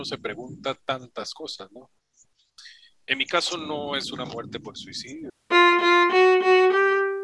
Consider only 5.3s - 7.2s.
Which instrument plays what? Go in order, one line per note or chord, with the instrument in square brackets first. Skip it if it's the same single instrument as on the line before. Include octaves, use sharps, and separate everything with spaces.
[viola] F4
F4
F#4
F#4
G4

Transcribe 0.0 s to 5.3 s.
se pregunta tantas cosas, ¿no? En mi caso no es una muerte por suicidio,